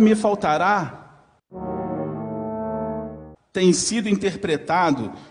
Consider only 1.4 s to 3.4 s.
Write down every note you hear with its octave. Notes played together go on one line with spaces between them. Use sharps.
D#2 A2 F#3
A3
D#2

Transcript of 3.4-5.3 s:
tem sido interpretado